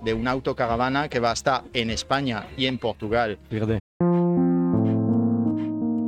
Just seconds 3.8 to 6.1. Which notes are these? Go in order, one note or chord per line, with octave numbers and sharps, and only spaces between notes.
F3
C4
A2
A#3
D#4
A#3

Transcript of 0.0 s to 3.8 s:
de una autocaravana que va a estar en España y en Portugal Fíjate.